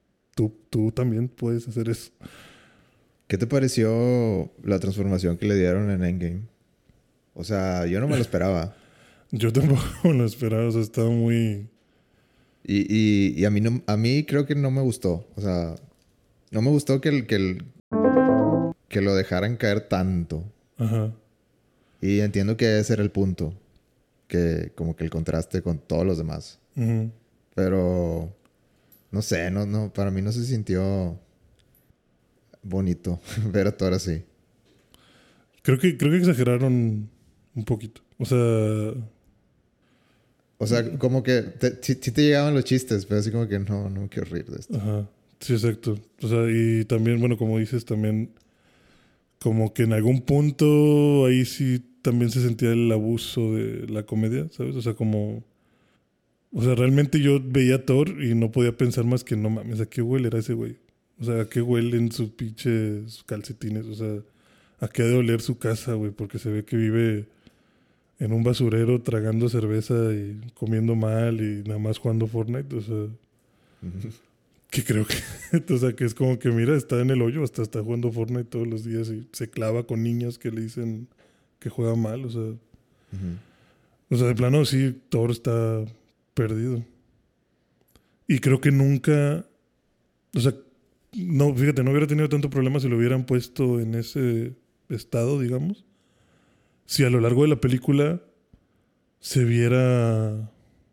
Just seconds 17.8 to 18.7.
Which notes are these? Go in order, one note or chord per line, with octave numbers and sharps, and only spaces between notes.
G2 A3
C4
D#3
C4
A2 C4
D#4
E3
C4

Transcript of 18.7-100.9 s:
que lo dejaran caer tanto. Ajá. Y entiendo que ese era el punto. Que como que el contraste con todos los demás. Pero no sé, no, no, para mí no se sintió bonito ver a Thor así. Creo que, creo que exageraron un poquito. O sea, O sea, como que te- sí, sí te llegaban los chistes, pero así como que no, no quiero reír de esto. ajá. Sí, exacto. O sea, y también, bueno, como dices, también como que en algún punto ahí sí también se sentía el abuso de la comedia, ¿sabes? O sea, como... O sea, realmente yo veía a Thor y no podía pensar más que no mames, ¿a qué huele era ese güey? O sea, ¿a qué huelen sus pinches calcetines? O sea, ¿a qué ha de oler su casa, güey? Porque se ve que vive en un basurero tragando cerveza y comiendo mal y nada más jugando Fortnite. O sea, que creo que, o sea, que es como que mira, está en el hoyo, hasta está jugando Fortnite todos los días y se clava con niños que le dicen que juega mal. O sea, o sea, de plano sí, Thor está perdido. Y creo que nunca, o sea, no, fíjate, no hubiera tenido tanto problema si lo hubieran puesto en ese estado, digamos. Si a lo largo de la película se viera